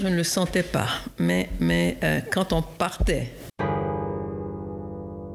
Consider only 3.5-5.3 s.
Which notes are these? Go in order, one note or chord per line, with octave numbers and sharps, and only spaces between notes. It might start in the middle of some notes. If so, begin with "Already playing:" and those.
G1 E2 G4 G#4 A#4 B5